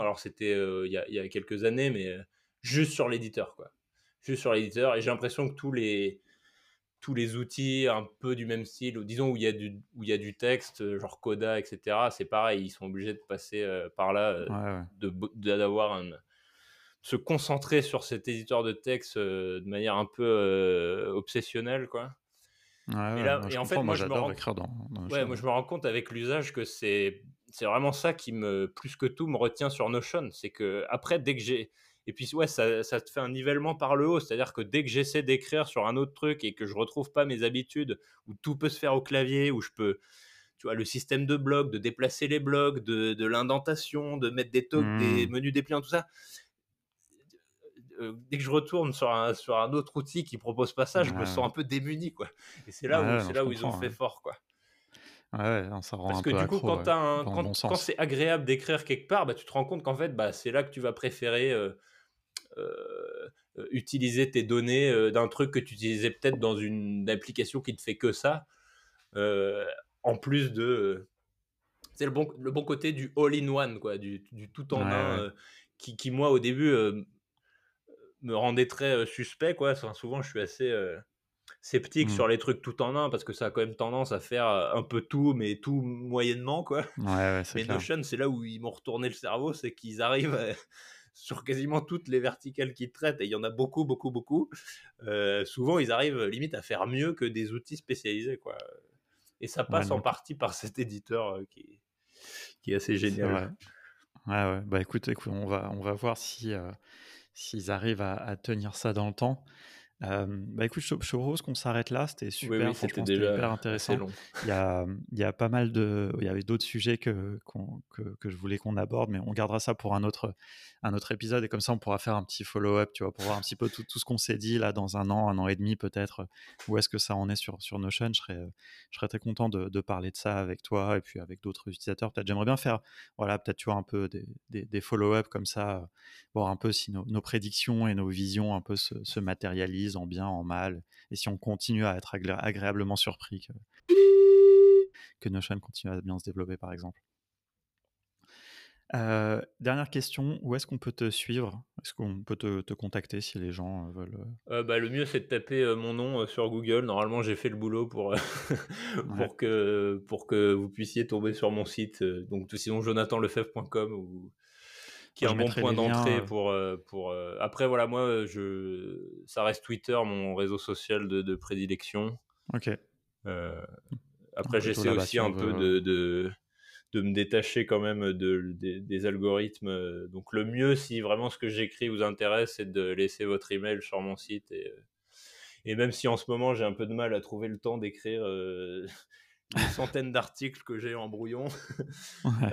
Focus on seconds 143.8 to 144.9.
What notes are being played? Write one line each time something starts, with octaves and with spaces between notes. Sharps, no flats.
F4
G4